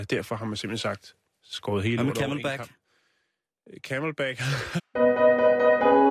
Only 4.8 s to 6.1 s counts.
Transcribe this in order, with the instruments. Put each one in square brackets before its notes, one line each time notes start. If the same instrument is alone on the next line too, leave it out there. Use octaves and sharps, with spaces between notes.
[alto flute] B3 [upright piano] B4 D#5
[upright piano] B4 D#5
B4 D#5
B4 D#5
[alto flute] C#4 [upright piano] G#4 B4